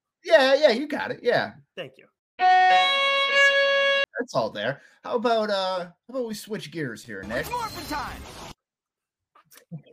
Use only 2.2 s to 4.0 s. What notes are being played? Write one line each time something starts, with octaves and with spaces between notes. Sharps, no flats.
F#4
C#5
C#5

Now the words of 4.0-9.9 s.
That's all there. How about uh how about we switch gears here, Nick? Okay.